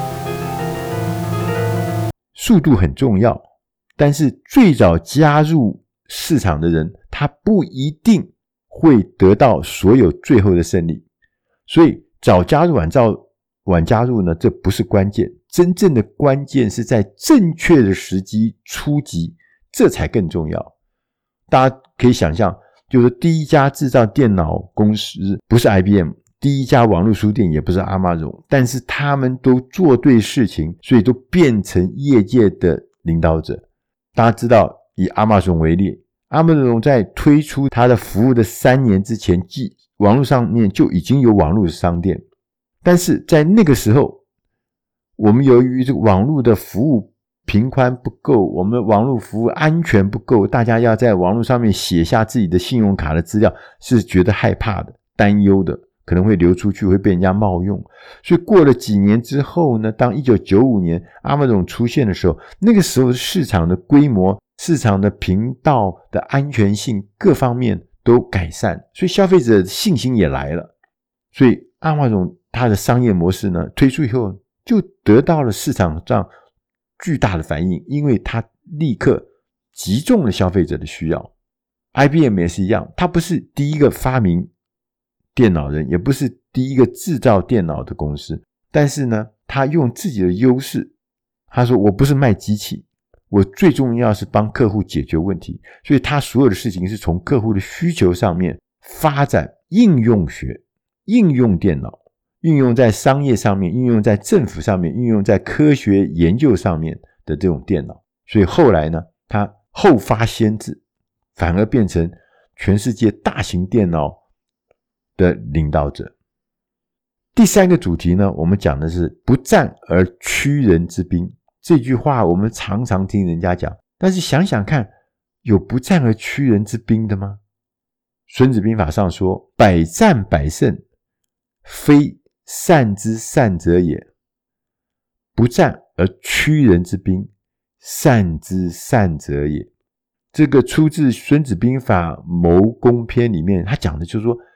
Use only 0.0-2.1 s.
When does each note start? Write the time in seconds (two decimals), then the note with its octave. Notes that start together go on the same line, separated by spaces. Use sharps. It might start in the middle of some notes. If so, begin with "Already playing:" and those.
Already playing: C3 E3 G#4
0.10 F2
0.25 F2 G#4
0.41 C3 A4
0.58 E3 A#4
0.74 F2 A#4
0.90 A2 B4
1.06 F3
1.23 A2
1.33 G#4
1.39 F3 A4
1.48 A#4
1.55 A2 B4
1.72 F3 B4
1.87 A2